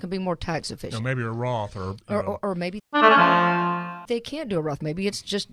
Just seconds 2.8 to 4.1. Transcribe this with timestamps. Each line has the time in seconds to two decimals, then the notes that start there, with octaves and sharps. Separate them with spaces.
2.94 D4
3.02 A3
3.10 C#4
3.18 F3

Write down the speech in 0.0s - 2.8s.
I can be more tax You efficient? know, maybe a Roth or, or, or, or maybe